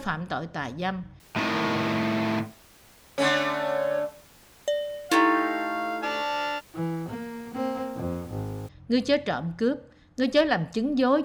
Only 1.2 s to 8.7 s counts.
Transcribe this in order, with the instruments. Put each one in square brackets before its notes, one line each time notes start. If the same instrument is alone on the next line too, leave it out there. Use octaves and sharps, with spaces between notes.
[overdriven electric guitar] A2 D#3
[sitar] D3 A3 C#4 [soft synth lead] C#5
[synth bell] D5
[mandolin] A3 D#4 G4 [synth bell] E4 [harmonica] F5
[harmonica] D4 A5 F6
[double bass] E3
A#3
A#3 C4
F2
G#1